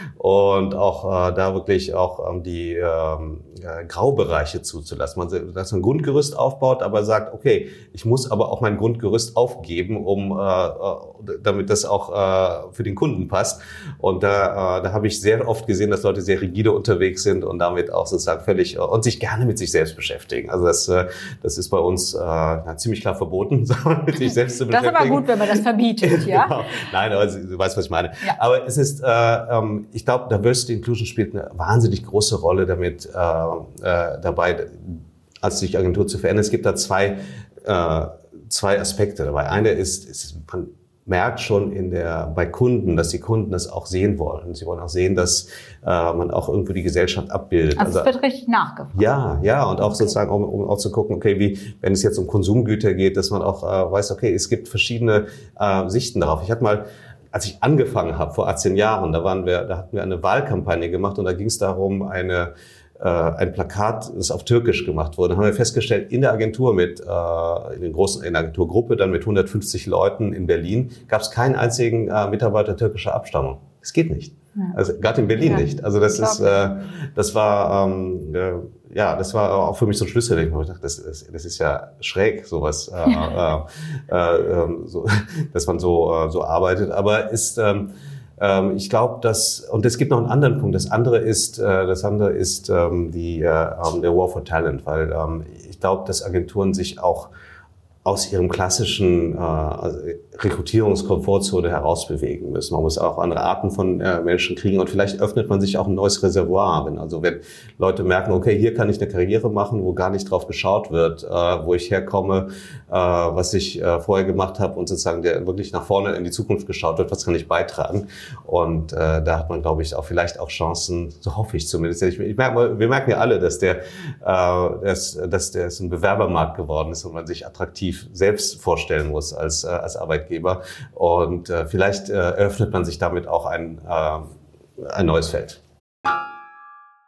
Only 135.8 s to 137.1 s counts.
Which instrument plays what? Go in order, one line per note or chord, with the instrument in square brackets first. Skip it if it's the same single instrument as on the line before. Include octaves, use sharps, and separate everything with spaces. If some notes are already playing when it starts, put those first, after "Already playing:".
[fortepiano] G#5 D6 E6 F6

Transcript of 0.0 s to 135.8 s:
und auch äh, da wirklich auch ähm, die ähm, äh, Graubereiche zuzulassen. Man, dass man ein Grundgerüst aufbaut, aber sagt, okay, ich muss aber auch mein Grundgerüst aufgeben, um äh, äh, damit das auch äh, für den Kunden passt. Und da, äh, da habe ich sehr oft gesehen, dass Leute sehr rigide unterwegs sind und damit auch sozusagen völlig äh, und sich gerne mit sich selbst beschäftigen. Also das, äh, das ist bei uns äh, ja, ziemlich klar verboten, mit sich selbst zu beschäftigen. Das ist aber gut, wenn man das verbietet, ja? genau. Nein, aber du weißt, was ich meine. Ja. Aber es ist, äh, ähm, ich glaube, Diversity Inclusion spielt eine wahnsinnig große Rolle damit äh, äh, dabei, als sich Agentur zu verändern. Es gibt da zwei, äh, zwei Aspekte dabei. Eine ist, ist man merkt schon in der, bei Kunden, dass die Kunden das auch sehen wollen. Sie wollen auch sehen, dass äh, man auch irgendwo die Gesellschaft abbildet. Also, also es wird richtig nachgefragt. Ja, ja, und auch okay. sozusagen, um, um auch zu gucken, okay, wie, wenn es jetzt um Konsumgüter geht, dass man auch äh, weiß, okay, es gibt verschiedene äh, Sichten darauf. Ich hatte mal als ich angefangen habe vor 18 Jahren, da waren wir, da hatten wir eine Wahlkampagne gemacht und da ging es darum, eine äh, ein Plakat, das auf Türkisch gemacht wurde. Da haben wir festgestellt, in der Agentur mit, äh, in, den großen, in der Agenturgruppe, dann mit 150 Leuten in Berlin, gab es keinen einzigen äh, Mitarbeiter türkischer Abstammung. Das geht nicht. Ja. Also gerade in Berlin ja. nicht. Also das ist, äh, das war, ähm, äh, ja, das war auch für mich so ein Schlüssel. Ich dachte, das, das, das ist ja schräg, sowas, äh, äh, äh, äh, so, dass man so, äh, so arbeitet. Aber ist ähm, ähm, ich glaube, dass und es gibt noch einen anderen Punkt. Das andere ist, äh, das andere ist ähm, die äh, ähm, der War for Talent, weil ähm, ich glaube, dass Agenturen sich auch aus ihrem klassischen äh, also Rekrutierungskomfortzone herausbewegen müssen. Man muss auch andere Arten von äh, Menschen kriegen und vielleicht öffnet man sich auch ein neues Reservoir. Wenn, also wenn Leute merken, okay, hier kann ich eine Karriere machen, wo gar nicht drauf geschaut wird, äh, wo ich herkomme, äh, was ich vorher gemacht habe und sozusagen der wirklich nach vorne in die Zukunft geschaut wird, was kann ich beitragen. Und da hat man, glaube ich, auch vielleicht auch Chancen, so hoffe ich zumindest. Ich, merke, wir merken ja alle, dass der, dass, dass der ist ein Bewerbermarkt geworden ist und man sich attraktiv selbst vorstellen muss als, als Arbeitgeber Arbeitgeber. Und äh, vielleicht äh, eröffnet man sich damit auch ein, äh, ein neues Feld.